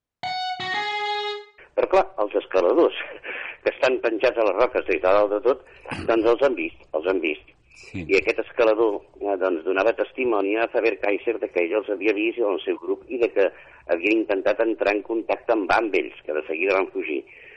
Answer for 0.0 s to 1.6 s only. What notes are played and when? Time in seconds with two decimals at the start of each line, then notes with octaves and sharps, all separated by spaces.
0.24 F#5
0.60 F#4
0.74 G#4